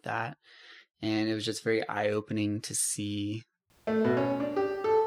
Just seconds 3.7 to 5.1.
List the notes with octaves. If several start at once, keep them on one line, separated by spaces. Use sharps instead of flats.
A3
B2
C#4
D4
G4
A4